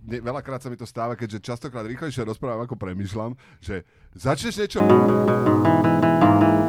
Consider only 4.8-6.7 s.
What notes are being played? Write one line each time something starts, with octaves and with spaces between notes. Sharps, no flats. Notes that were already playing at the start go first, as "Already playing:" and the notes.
Already playing: G#2 F#3 G#3 C#4
B2
B2
B2
G#2
E3
E3
E3
G#2 A#3
E3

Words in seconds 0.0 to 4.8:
ne, veľakrát sa mi to stáva, keďže častokrát rýchlejšie rozprávam, ako premyšľam, že začneš niečo